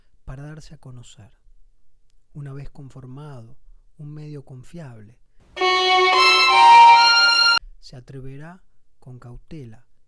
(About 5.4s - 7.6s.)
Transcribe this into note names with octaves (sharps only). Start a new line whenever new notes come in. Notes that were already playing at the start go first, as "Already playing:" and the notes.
F#4
C6 E6
G5 A#5
F6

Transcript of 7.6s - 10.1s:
se atreverá con cautela,